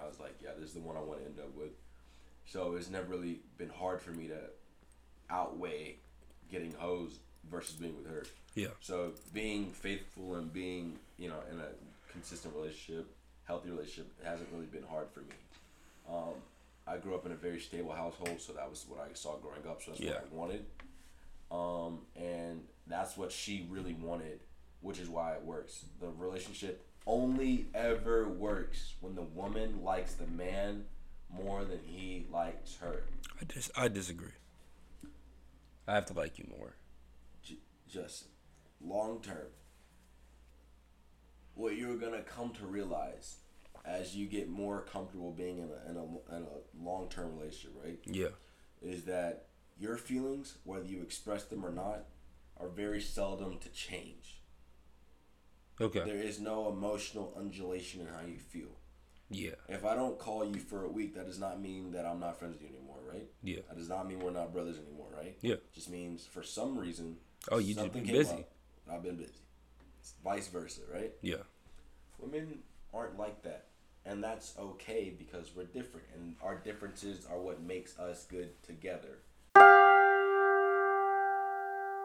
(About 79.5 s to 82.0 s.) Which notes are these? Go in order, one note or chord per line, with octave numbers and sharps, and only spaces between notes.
G4 F5